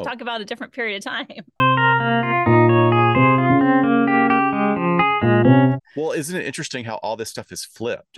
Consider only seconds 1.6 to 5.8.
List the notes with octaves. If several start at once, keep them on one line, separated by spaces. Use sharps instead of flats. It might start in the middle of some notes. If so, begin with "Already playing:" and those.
Already playing: C3 C5
A#4
A#3
F4
A#2 D#4
C#5
G#4
C3 C5
F4
C#3
C4
A#3
G4
G4
G#3
F3
G#4
A#2 G#3
C3 C#4